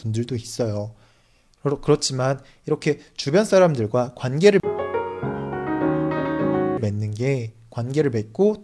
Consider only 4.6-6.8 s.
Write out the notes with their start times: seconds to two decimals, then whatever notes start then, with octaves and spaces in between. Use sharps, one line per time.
4.63 F#2 F#3 G#4
4.79 C#5
4.94 A#4
5.22 C#2 C#3 F#3
5.53 F#4
5.67 D#4
5.81 D#2 D#3 F#3 C#4
6.11 D#4
6.17 C#4
6.25 D#4
6.39 G#2 D#3 F#3 C#4
6.54 F#4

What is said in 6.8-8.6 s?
맺는 게 관계를 맺고